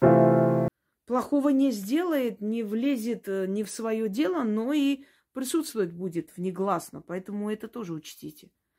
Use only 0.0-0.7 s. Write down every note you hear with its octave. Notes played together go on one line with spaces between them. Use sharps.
C3 E3 A3 C4 F4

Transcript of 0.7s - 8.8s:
Плохого не сделает, не влезет э, не в свое дело, но и присутствовать будет внегласно. Поэтому это тоже учтите.